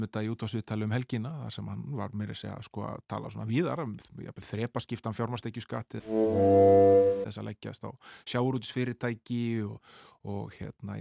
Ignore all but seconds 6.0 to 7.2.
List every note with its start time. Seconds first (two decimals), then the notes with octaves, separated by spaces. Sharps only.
6.01 A2
6.26 G2